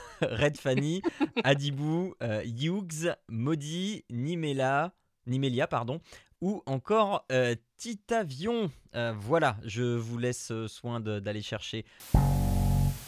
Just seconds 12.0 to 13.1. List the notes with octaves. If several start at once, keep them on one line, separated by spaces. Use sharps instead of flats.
F#1 A#2 C#3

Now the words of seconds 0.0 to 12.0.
Red Fanny, Adibou, euh, Hughes, Modi, Nimela, Nimelia, pardon, ou encore euh, Titavion. Euh, voilà, je vous laisse soin d'aller chercher